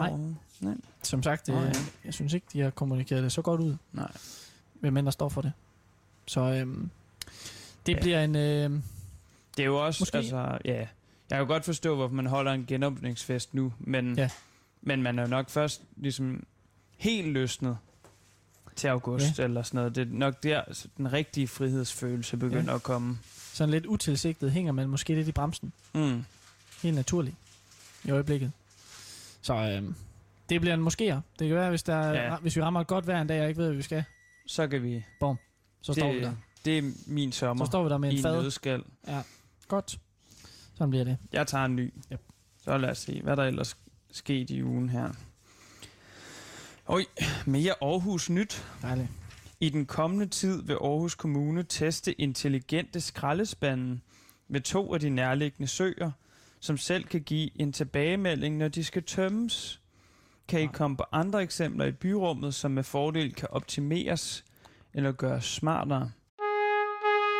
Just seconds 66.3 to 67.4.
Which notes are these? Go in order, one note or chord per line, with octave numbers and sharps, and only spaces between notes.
G#4
G#4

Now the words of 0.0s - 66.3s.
nej. Nej. Som sagt, øh, ja. jeg synes ikke, de har kommunikeret det så godt ud, Nej. hvem end der står for det. Så øhm, det Ja. bliver en... Øh, Det er jo også, Måske. Altså, ja. Jeg kan godt forstå, hvorfor man holder en genåbningsfest nu, men, Ja. Men man er jo nok først ligesom helt løsnet til august ja. eller sådan noget. Det er nok der, den rigtige frihedsfølelse begynder Ja. ja. at komme. sådan lidt utilsigtet hænger man måske lidt i bremsen. Mm. Helt naturligt i øjeblikket. Så øhm, det bliver en moskéer. Det kan være, hvis, der, ja. Ja. hvis vi rammer et godt vejr en dag, og ikke ved, hvad vi skal, Så kan vi... så står vi der. det, det er min sommer Så står vi der med en fad. nødskal. Godt. Sådan bliver det. Jeg tager en ny. Yep. Så lad os se, hvad der ellers sket i ugen her. Oj, mere Aarhus nyt. Dejligt. I den kommende tid vil Aarhus Kommune teste intelligente skraldespande ved to af de nærliggende søer, som selv kan give en tilbagemelding, når de skal tømmes. Kan I komme på andre eksempler i byrummet, som med fordel kan optimeres eller gøres smartere?